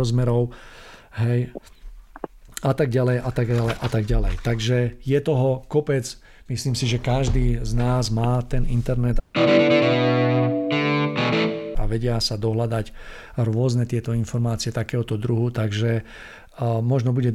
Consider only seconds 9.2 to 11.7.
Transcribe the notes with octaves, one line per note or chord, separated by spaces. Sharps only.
B2 E3 B3 E4 B4 D5
D3 G3
D3
D3
B2 D4 B4 E5
D4 B4 E5
D3 A3 G4 B4 D5
B2 E3 E4 A4 D5
E3 A3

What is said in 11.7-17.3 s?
a vedia sa dohľadať rôzne tieto informácie takéhoto druhu, takže možno bude